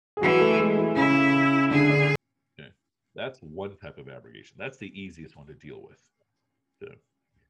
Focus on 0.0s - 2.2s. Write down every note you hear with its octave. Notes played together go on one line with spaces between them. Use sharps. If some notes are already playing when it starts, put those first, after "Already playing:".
G#4
E3 F#3 F#4
A3 A4
G#3 G#4
E3 E4
C#3 C#4 E4
D3 D4 G#4
D3 D4